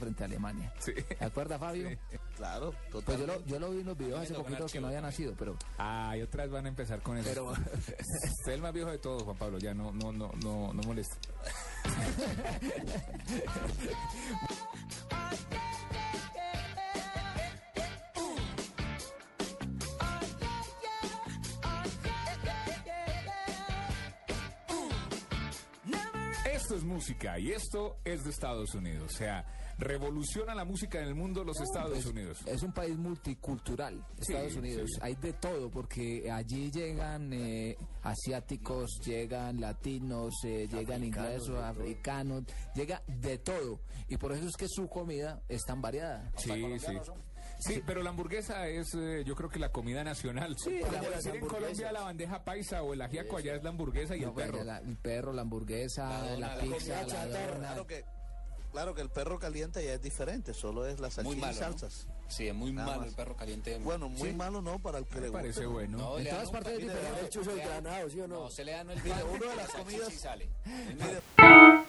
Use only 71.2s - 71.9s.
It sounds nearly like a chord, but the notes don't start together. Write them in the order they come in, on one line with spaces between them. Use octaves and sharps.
A4 E4 F#5 D#4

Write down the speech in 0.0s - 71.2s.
frente a Alemania. Sí. ¿Te acuerdas, Fabio? Claro, Pues yo lo, yo lo vi en los videos hace poquito que no había nacido, pero Ah, y otras van a empezar con eso. Pero- Usted es el más viejo de todos, Juan Pablo, ya no, no, no, no, no moleste. Esto es música y esto es de Estados Unidos. O sea, revoluciona la música en el mundo los Estados es, Unidos. es un país multicultural, Sí, Estados Unidos. sí. Hay de todo, porque allí llegan eh, asiáticos, llegan latinos, eh, llegan ingleses, africanos, llega de todo. Y por eso es que su comida es tan variada. Sí, sí. Sí, pero la hamburguesa es, eh, yo creo que la comida nacional. Sí, Como la- decir las en. Colombia la bandeja paisa o el ajiaco, allá es la hamburguesa y No, el pues, perro. la- el perro, la hamburguesa, la, pizza, la dona. Claro que, claro que el perro caliente ya es diferente, solo es la Muy salchicha y malo, ¿no? salsas. Sí, es muy Nada malo más. el perro caliente. Bueno, muy Sí. malo no para el que Me le parece guste. bueno. No, En todas partes es diferente. El chuzo granado, ¿sí o no? No, se le dan el Mire, una de las la comidas- y sale. Mire,